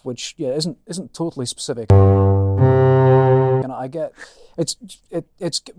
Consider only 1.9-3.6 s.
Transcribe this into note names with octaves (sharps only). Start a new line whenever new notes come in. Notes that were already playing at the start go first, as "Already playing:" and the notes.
Already playing: G2
C3